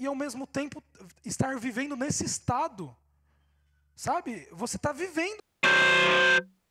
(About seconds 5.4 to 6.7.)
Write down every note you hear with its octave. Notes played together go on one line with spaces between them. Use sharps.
F#3 C5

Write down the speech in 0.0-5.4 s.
ao mesmo tempo estar vivendo nesse estado. Sabe? Você está vivendo